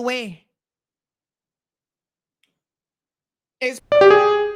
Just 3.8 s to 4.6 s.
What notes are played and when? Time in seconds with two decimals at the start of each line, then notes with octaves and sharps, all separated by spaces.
3.92 D5
4.01 G4
4.11 G#4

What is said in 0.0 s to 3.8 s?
way, is